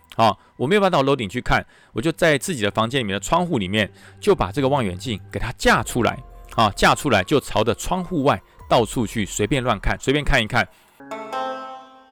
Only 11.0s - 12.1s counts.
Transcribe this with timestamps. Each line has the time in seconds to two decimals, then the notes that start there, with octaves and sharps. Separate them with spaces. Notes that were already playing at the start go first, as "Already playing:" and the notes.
Already playing: C#3
11.11 A3
11.33 C4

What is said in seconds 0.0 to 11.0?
啊，我没有办法到楼顶去看，我就在自己的房间里面的窗户里面就把这个望远镜给它架出来啊，架出来就朝着窗户外到处去随便乱看，随便看一看，